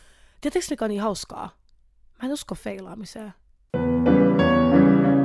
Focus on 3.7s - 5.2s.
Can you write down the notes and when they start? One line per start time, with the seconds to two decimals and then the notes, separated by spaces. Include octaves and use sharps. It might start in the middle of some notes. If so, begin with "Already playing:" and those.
3.74 E2 B4
4.06 C#3 E3 G3 B4
4.39 E2 C#5
4.72 C#3 E3 G3
5.04 C#3